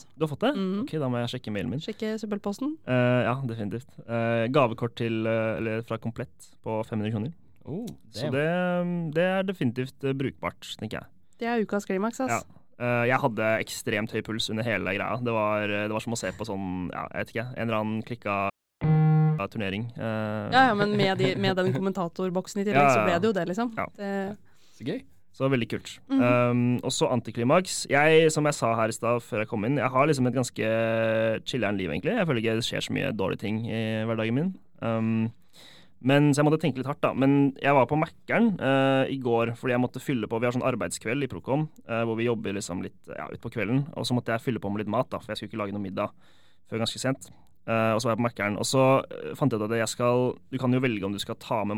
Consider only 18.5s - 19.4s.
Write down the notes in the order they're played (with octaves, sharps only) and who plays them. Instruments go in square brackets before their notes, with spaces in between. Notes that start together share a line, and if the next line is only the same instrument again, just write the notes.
[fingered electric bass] D#3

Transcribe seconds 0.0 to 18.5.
Du har fått det? Mhm. Ok, da må jeg sjekke mailen min. Sjekke søppelposten. Uh, ja, definitivt. Uh, gavekort til, uh, eller fra Komplett på 500 kroner. Oh, Så det, det er definitivt brukbart, tenker jeg. Det er ukas klimaks, ass. Ja. Eh, jeg hadde ekstremt høy puls under hele greia. Det var, det var som å se på sånn, ja, jeg vet ikke, en eller annen klikka